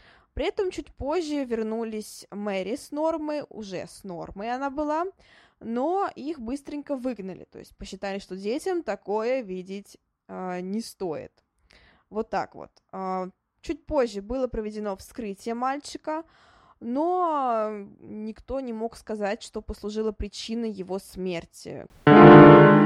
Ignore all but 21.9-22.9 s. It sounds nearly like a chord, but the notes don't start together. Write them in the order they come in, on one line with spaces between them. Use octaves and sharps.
D3 G#3 F4 D#3 D4